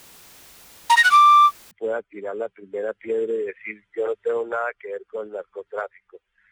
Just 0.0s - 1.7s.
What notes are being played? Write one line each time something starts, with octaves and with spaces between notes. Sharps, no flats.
A#5
A#6
F#6
D6